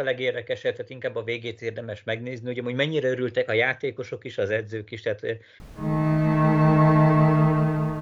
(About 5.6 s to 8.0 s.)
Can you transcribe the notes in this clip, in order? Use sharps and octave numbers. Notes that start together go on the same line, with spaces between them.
D#3 A3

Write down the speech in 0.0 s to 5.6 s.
legérdekesebb, tehát inkább a végét érdemes megnézni, ugye, hogy mennyire örültek a játékosok is, az edzők is, tehát oké,